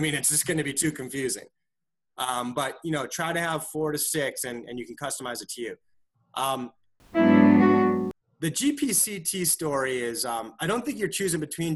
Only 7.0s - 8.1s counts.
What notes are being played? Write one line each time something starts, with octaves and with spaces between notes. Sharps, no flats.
G#2 F#3 B3 D4 E4
F#4